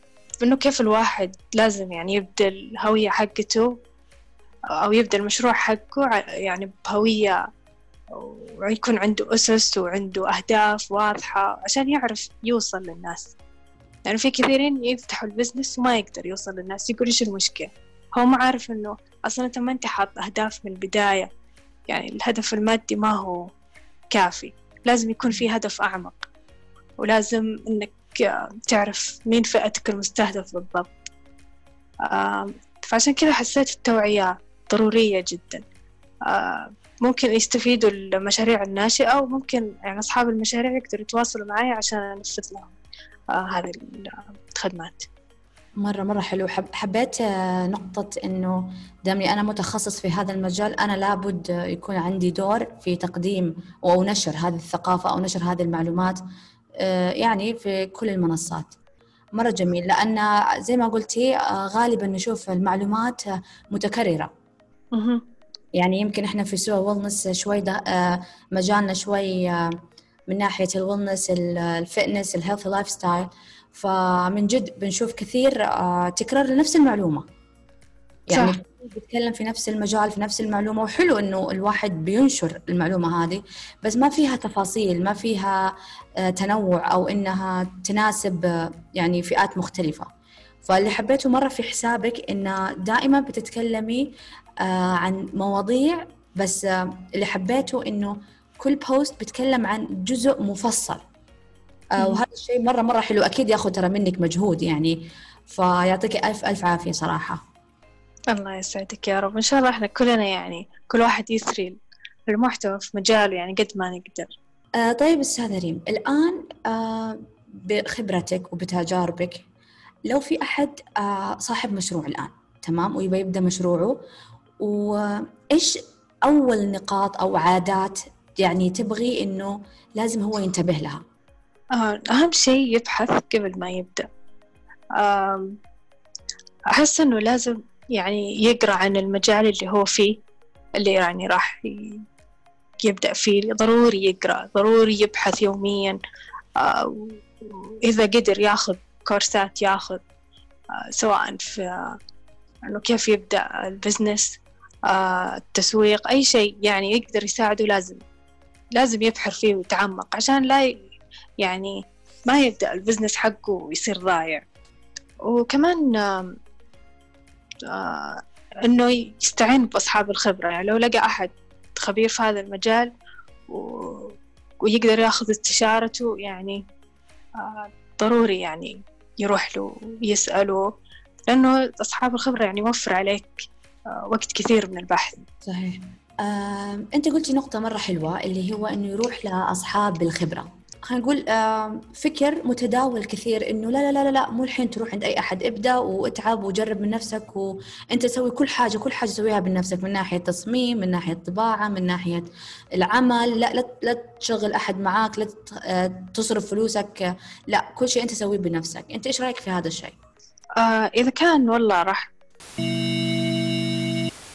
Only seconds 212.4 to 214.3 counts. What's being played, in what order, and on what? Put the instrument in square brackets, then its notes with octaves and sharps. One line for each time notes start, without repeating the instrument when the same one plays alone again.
[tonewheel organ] C3 F#3 A#3 E4 E5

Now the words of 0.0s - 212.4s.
إنه كيف الواحد لازم يعني يبدأ الهوية حقته أو يبدأ المشروع حقه يعني بهوية ويكون عنده أسس وعنده أهداف واضحة عشان يعرف يوصل للناس. يعني في كثيرين يفتحوا ال business وما يقدر يوصل للناس يقول إيش المشكلة؟ هو ما عارف إنه أصلا أنت ما أنت حاط أهداف من البداية يعني الهدف المادي ما هو كافي لازم يكون في هدف أعمق ولازم إنك تعرف مين فئتك المستهدف بالضبط. فعشان كذا حسيت التوعية ضرورية جدا. ممكن يستفيدوا المشاريع الناشئة وممكن يعني أصحاب المشاريع يقدروا يتواصلوا معي عشان أنفذ لهم هذه الخدمات. مرة مرة حلو. حب حبيت نقطة إنه دامني أنا متخصص في هذا المجال أنا لابد يكون عندي دور في تقديم أو نشر هذه الثقافة أو نشر هذه المعلومات يعني في كل المنصات. مرة جميل. لأن زي ما قلتي غالبا نشوف المعلومات متكررة. يعني يمكن إحنا في سوا ويلنس شوي مجالنا شوي من ناحية ال wellness ال fitness ال healthy lifestyle فمن جد بنشوف كثير تكرار لنفس المعلومة. يعني صح. بيتكلم في نفس المجال في نفس المعلومة وحلو إنه الواحد بينشر المعلومة هذه بس ما فيها تفاصيل ما فيها آه، تنوع أو إنها تناسب آه، يعني فئات مختلفة. فاللي حبيته مرة في حسابك إنه دائما بتتكلمي آه، عن مواضيع بس اللي حبيته إنه كل بوست بيتكلم عن جزء مفصل. وهذا الشيء مرة مرة حلو. أكيد ياخذ ترى منك مجهود يعني فيعطيك ألف ألف عافية صراحة. الله يسعدك يا رب. إن شاء الله إحنا كلنا يعني كل واحد يثري المحتوى في مجاله يعني قد ما نقدر. آه طيب أستاذة ريم الآن آه بخبرتك وبتجاربك لو في أحد آه صاحب مشروع الآن تمام ويبغى يبدأ مشروعه وإيش أول نقاط أو عادات يعني تبغي إنه لازم هو ينتبه لها؟ آه أهم شيء يبحث قبل ما يبدأ. أحس إنه لازم يعني يقرأ عن المجال اللي هو فيه اللي يعني راح يبدأ فيه. ضروري يقرأ ضروري يبحث يوميا. آه، إذا قدر ياخذ كورسات ياخذ آه، سواء في إنه كيف يبدأ ال business. التسويق أي شيء يعني يقدر يساعده لازم لازم يبحر فيه ويتعمق عشان لا يعني ما يبدأ ال business حقه ويصير ضايع. وكمان آه إنه يستعين بأصحاب الخبرة يعني لو لقى أحد خبير في هذا المجال و... ويقدر ياخذ استشارته يعني آه ضروري يعني يروح له يسأله لأنه أصحاب الخبرة يعني يوفر عليك آه وقت كثير من البحث. صحيح. آه، أنت قلتي نقطة مرة حلوة اللي هو إنه يروح لأصحاب الخبرة. خلينا نقول فكر متداول كثير إنه لا لا لا لا مو الحين تروح عند أي أحد. ابدأ واتعب وجرب من نفسك وانت تسوي كل حاجة كل حاجة تسويها بنفسك من ناحية تصميم من ناحية طباعة من ناحية العمل. لا لا, لا تشغل أحد معاك لا آه، تصرف فلوسك. لا كل شيء أنت تسويه بنفسك. أنت إيش رأيك في هذا الشيء؟ آه إذا كان والله راح